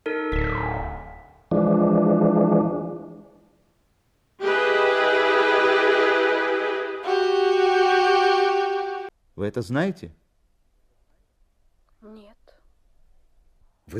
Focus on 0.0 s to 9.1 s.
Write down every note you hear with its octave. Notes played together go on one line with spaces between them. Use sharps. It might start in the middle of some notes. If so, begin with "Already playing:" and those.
D#4 A4 A#4
D1 B6
E3 F3 G#3 D4
E4 G4 G#4 B4 D#5
F#4 G4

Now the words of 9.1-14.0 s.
Вы это знаете? Нет. Вы